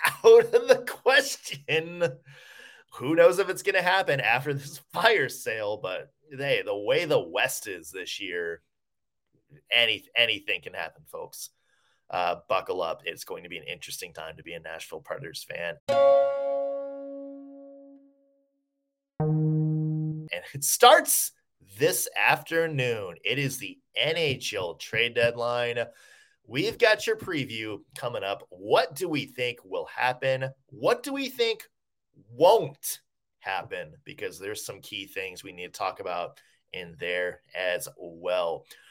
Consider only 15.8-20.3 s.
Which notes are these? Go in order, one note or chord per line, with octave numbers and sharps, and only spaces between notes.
C#4 F5
D#3